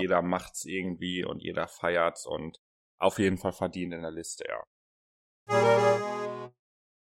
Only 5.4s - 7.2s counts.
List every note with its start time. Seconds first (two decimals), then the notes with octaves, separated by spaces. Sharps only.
5.49 A#2 G3 G#4
5.63 A#4
5.76 G#4
5.98 B2 G#3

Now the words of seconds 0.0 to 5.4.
jeder macht's irgendwie und jeder feiert's und auf jeden Fall verdient in der Liste, ja.